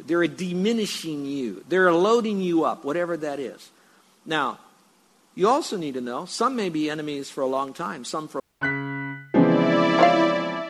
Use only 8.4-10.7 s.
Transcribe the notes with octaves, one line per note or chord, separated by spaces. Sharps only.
C#3 F#6 B6
C#3 E3 F3 G#3 B3 C4 E4 D5
F4 C#5 F5